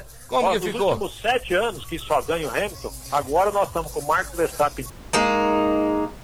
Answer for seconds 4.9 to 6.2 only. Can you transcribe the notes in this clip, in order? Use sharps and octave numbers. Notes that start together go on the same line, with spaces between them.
G#3 A#3 D#4